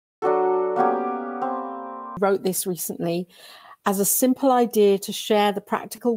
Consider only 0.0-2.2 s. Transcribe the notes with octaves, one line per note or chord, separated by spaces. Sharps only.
F#3 D4 F#4 A4
A#3 B3 C#4 G4
C4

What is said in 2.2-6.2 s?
wrote this recently as a simple idea to share the practical